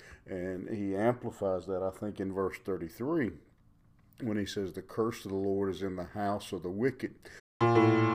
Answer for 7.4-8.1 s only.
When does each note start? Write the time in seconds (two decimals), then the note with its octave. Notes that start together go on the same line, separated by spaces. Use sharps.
7.61 A#2
7.75 A2